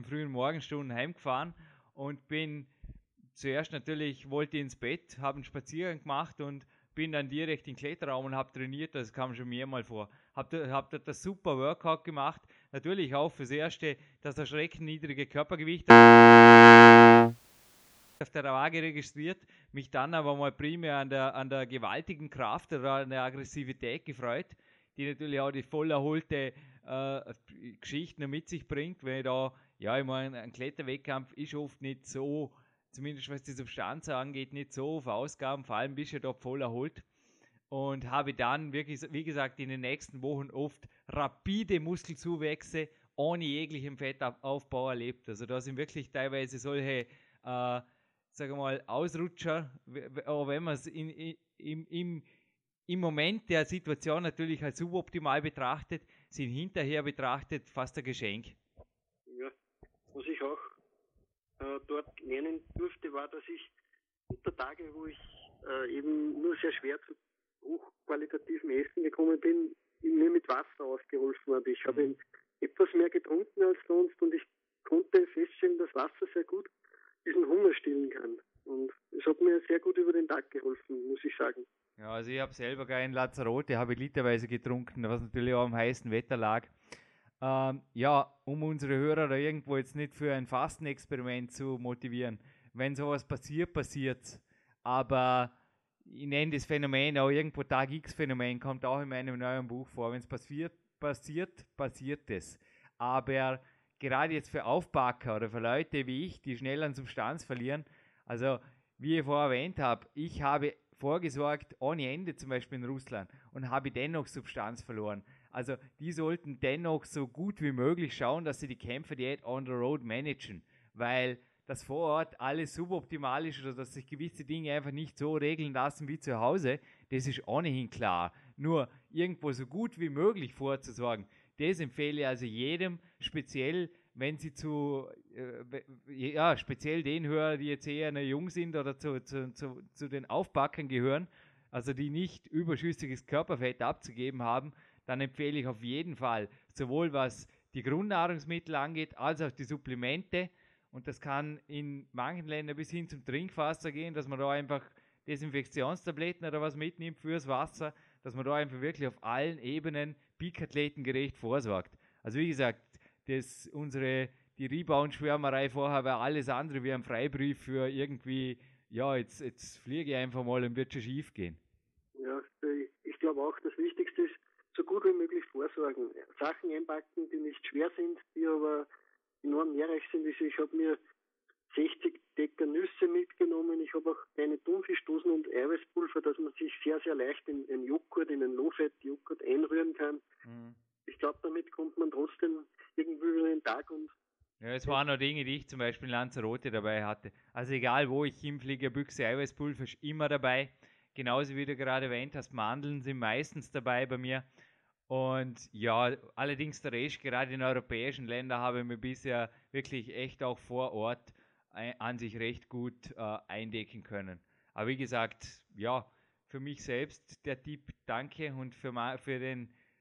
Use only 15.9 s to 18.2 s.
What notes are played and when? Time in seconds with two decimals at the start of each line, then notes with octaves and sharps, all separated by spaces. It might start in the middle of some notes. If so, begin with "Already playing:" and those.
Already playing: A#2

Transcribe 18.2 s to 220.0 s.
auf der Waage registriert, mich dann aber mal primär an der, an der gewaltigen Kraft oder an der Aggressivität gefreut die natürlich auch die voll erholte äh, Geschichten mit sich bringt, weil da, ja, ich meine, ein Kletterwettkampf ist oft nicht so, zumindest was die Substanz angeht, nicht so auf Ausgaben, vor allem bist du dort voll erholt und habe dann wirklich, wie gesagt, in den nächsten Wochen oft rapide Muskelzuwächse ohne jeglichen Fettaufbau erlebt. Also da sind wirklich teilweise solche, äh, sagen mal, Ausrutscher, auch wenn man es im, im Moment der Situation natürlich als suboptimal betrachtet, sind hinterher betrachtet fast ein Geschenk. Ich auch äh, dort lernen durfte, war, dass ich unter Tage, wo ich äh, eben nur sehr schwer zu hochqualitativen Essen gekommen bin, mir mit Wasser ausgeholfen habe. Ich mhm. habe etwas mehr getrunken als sonst und ich konnte feststellen, dass Wasser sehr gut diesen Hunger stillen kann. Und es hat mir sehr gut über den Tag geholfen, muss ich sagen. Ja, also ich habe selber keinen Lazarote, habe literweise getrunken, was natürlich auch am heißen Wetter lag. Ähm, ja, um unsere Hörer irgendwo jetzt nicht für ein Fastenexperiment zu motivieren. Wenn sowas passiert, passiert Aber ich nenne das Phänomen auch irgendwo Tag X-Phänomen, kommt auch in meinem neuen Buch vor. Wenn es passiert, passiert, passiert es. Aber gerade jetzt für Aufpacker oder für Leute wie ich, die schnell an Substanz verlieren, also wie ich vorher erwähnt habe, ich habe vorgesorgt ohne Ende zum Beispiel in Russland und habe dennoch Substanz verloren. Also die sollten dennoch so gut wie möglich schauen, dass sie die Kämpfe die on the road managen, weil dass vor Ort alles suboptimal ist oder dass sich gewisse Dinge einfach nicht so regeln lassen wie zu Hause, das ist ohnehin klar. Nur irgendwo so gut wie möglich vorzusorgen, das empfehle ich also jedem, speziell wenn sie zu, äh, ja, speziell den Hörer, die jetzt eher jung sind oder zu, zu, zu, zu den Aufpackern gehören, also die nicht überschüssiges Körperfett abzugeben haben, dann empfehle ich auf jeden Fall, sowohl was die Grundnahrungsmittel angeht, als auch die Supplemente, und das kann in manchen Ländern bis hin zum Trinkwasser gehen, dass man da einfach Desinfektionstabletten oder was mitnimmt fürs Wasser, dass man da einfach wirklich auf allen Ebenen peak-athletengerecht vorsorgt. Also wie gesagt, das, unsere, die Rebound-Schwärmerei vorher war alles andere wie ein Freibrief für irgendwie, ja, jetzt, jetzt fliege ich einfach mal und wird schon schief gehen. Ja, ich glaube auch, das Wichtigste gut wie möglich vorsorgen. Sachen einpacken, die nicht schwer sind, die aber enorm nährreich sind. Also ich habe mir 60 Decker Nüsse mitgenommen. Ich habe auch eine Thunfischdosen und Eiweißpulver, dass man sich sehr, sehr leicht in einen Joghurt, in einen Low-Fat-Joghurt einrühren kann. Mhm. Ich glaube, damit kommt man trotzdem irgendwie über den Tag und ja, es waren noch Dinge, die ich zum Beispiel in Lanzarote dabei hatte. Also egal, wo ich hinfliege, Büchse Eiweißpulver ist immer dabei. Genauso wie du gerade erwähnt hast, Mandeln sind meistens dabei bei mir. Und ja, allerdings der Rest, gerade in europäischen Ländern, habe ich mir bisher wirklich echt auch vor Ort an sich recht gut äh, eindecken können. Aber wie gesagt, ja, für mich selbst der Tipp, danke und für, für, den,